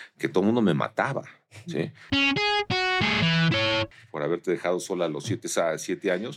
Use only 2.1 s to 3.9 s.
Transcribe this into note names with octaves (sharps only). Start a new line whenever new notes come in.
C#4
G#4
F#4
A3 G#4
E3
E4 C#5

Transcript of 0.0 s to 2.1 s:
que todo el mundo me mataba, ¿sí?